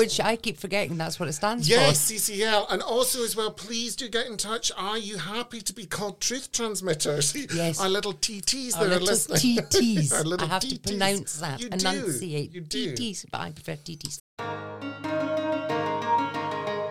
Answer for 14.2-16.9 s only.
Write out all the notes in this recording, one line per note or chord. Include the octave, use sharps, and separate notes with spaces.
G#2 D#3 A#3
C#4
G#2 D#3 D#4
C#4
D#4
C#4
G#2 D#3 A#3
G#3
A#3
C#4
G#2 D#3 A#3
G#3
G#3